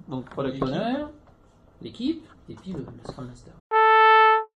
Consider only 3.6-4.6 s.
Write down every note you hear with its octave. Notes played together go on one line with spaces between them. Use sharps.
A4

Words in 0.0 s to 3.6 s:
Donc product owner, l'équipe et puis le, le Scrum Master.